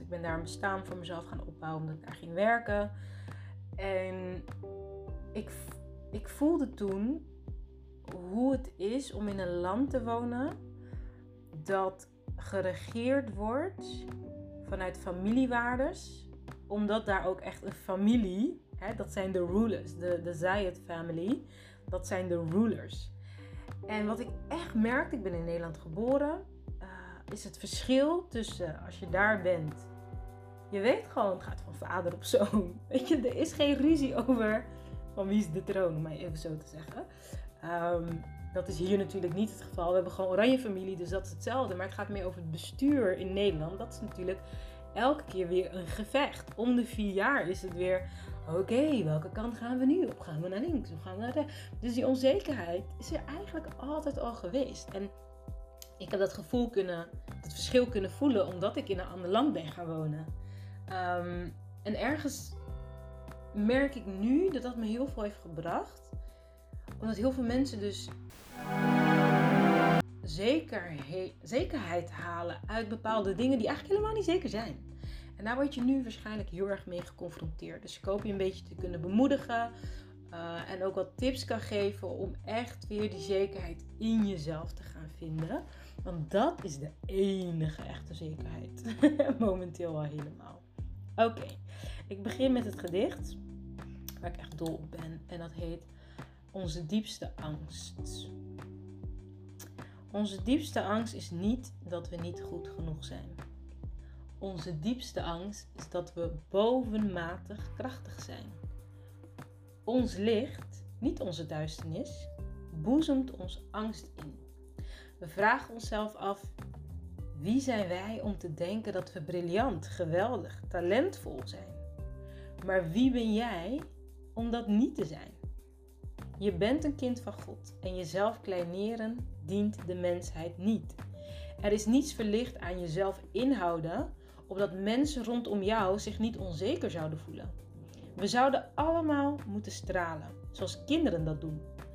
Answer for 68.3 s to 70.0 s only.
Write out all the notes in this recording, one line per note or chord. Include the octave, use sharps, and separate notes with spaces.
D#3 G3 B3 F#5 G#5
E3 G3 C4 F5 G5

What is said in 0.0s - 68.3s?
Ik ben daar een bestaan voor mezelf gaan opbouwen omdat ik daar ging werken. En ik, ik voelde toen hoe het is om in een land te wonen dat geregeerd wordt vanuit familiewaardes. Omdat daar ook echt een familie, hè, dat zijn de rulers, de, de Zayed family, dat zijn de rulers. En wat ik echt merkte, ik ben in Nederland geboren, uh, is het verschil tussen als je daar bent je weet gewoon, het gaat van vader op zoon. Weet je, er is geen ruzie over van wie is de troon, om maar even zo te zeggen. Um, dat is hier natuurlijk niet het geval. We hebben gewoon oranje familie, dus dat is hetzelfde. Maar het gaat meer over het bestuur in Nederland. Dat is natuurlijk elke keer weer een gevecht. Om de vier jaar is het weer, oké, welke kant gaan we nu op? Gaan we naar links of gaan we naar rechts? Dus die onzekerheid is er eigenlijk altijd al geweest. En ik heb dat gevoel kunnen, het verschil kunnen voelen omdat ik in een ander land ben gaan wonen. Um, en ergens merk ik nu dat dat me heel veel heeft gebracht. Omdat heel veel mensen dus